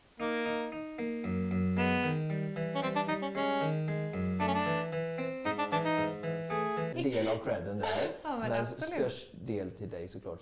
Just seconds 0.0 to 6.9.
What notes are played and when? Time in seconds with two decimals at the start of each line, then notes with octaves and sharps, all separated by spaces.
0.20 A#3 D#4
0.46 D#4
0.72 D#4
0.99 A#3
1.24 F#2
1.51 F#2
1.77 G#3 B3
2.03 D#3
2.30 G3
2.56 E3
2.75 C#4
2.82 G3 C4
2.96 D4
3.08 G3 D#4
3.22 C#4
3.35 G#3 C#4
3.61 D#3
3.88 G#3
4.14 F#2
4.40 A3 D4
4.48 C#4
4.54 D4
4.66 E3
4.93 E3
5.18 C4
5.45 G#2 D#4
5.58 D4
5.72 E3 D4
5.85 D#4
5.98 G#2
6.23 E3
6.50 A3 G#4
6.77 E3